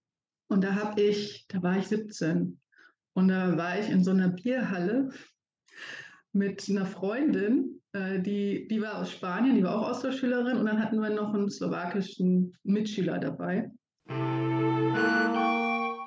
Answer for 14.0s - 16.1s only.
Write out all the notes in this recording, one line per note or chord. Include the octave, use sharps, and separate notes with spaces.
C3 E4 A4
G#3 A#3 F4 F#6
G5 C#6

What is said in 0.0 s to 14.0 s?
und da habe ich, da war ich 17 und da war ich in so einer Bierhalle mit einer Freundin, äh, die, die war aus Spanien, die war auch Austauschschülerin und dann hatten wir noch einen slowakischen Mitschüler dabei.